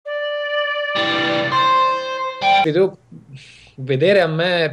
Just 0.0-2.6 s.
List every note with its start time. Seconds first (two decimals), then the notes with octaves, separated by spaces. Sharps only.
0.05 D5
0.96 E3 G3
1.52 C5
2.42 G3 G5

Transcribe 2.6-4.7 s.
li devo vedere a me